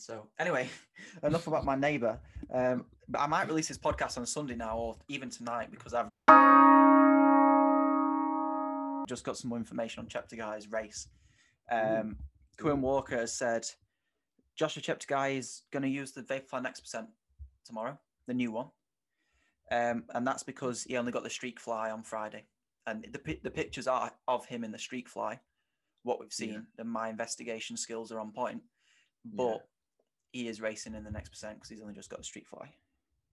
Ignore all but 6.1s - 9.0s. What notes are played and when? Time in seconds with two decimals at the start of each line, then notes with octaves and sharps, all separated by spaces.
6.28 C#4 D#4